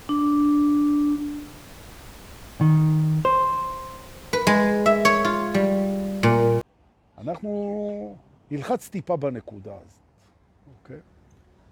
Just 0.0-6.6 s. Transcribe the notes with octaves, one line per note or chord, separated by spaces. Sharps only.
D4
D#3
C5
B4
G#3
E5
C#5
F4
G3
A#2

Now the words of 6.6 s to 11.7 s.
אנחנו נלחץ טיפה בנקודה הזאת, אוקיי?